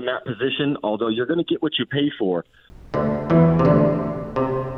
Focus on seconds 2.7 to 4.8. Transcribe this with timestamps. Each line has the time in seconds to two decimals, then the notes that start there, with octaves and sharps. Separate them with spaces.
2.94 D2 D3
3.30 E2 E3
3.59 C3
3.65 D2 D3
4.36 C3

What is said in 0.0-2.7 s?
that position, although you're going to get what you pay for.